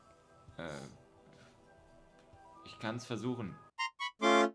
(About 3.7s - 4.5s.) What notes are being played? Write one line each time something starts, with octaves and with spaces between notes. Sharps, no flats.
A#5 C6
B5 C#6
A3 C#4 F4 C6 D6